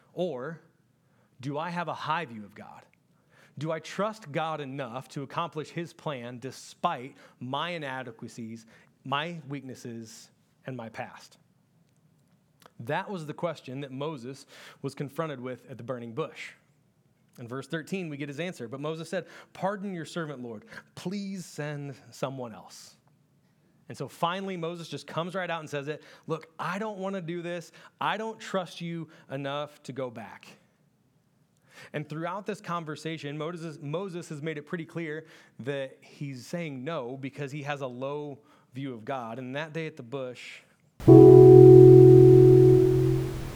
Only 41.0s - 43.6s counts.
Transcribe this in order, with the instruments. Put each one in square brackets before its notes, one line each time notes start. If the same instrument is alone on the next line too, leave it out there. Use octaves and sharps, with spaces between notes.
[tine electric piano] C3 E4 F#4 G#4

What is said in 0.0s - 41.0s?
Or do I have a high view of God? Do I trust God enough to accomplish his plan despite my inadequacies, my weaknesses, and my past? That was the question that Moses was confronted with at the burning bush. In verse 13, we get his answer. But Moses said, Pardon your servant, Lord. Please send someone else. And so finally, Moses just comes right out and says it Look, I don't want to do this. I don't trust you enough to go back. And throughout this conversation, Moses, Moses has made it pretty clear that he's saying no because he has a low view of God. And that day at the bush,